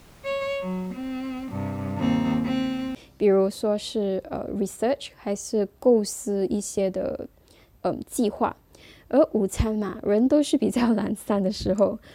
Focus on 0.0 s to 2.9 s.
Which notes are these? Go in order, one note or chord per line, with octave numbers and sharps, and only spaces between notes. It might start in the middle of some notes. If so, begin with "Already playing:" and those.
C#5
F#3
C4
G2 C3
D#2 C4
C4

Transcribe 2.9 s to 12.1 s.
比如说是呃 research 还是构思一些的 嗯计划。而午餐嘛，人都是比较懒散的时候，